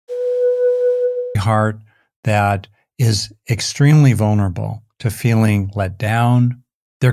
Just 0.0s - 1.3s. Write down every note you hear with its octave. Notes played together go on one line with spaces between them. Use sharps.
B4